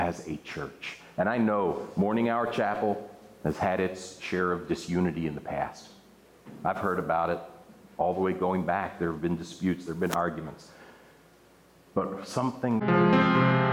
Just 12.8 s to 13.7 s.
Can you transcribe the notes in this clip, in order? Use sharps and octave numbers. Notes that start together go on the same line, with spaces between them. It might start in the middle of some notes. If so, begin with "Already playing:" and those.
Already playing: C3 G#3
F3
C4
C3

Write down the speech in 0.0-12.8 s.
as a church. And I know Morning Hour Chapel has had its share of disunity in the past. I've heard about it all the way going back. There have been disputes, there have been arguments. But something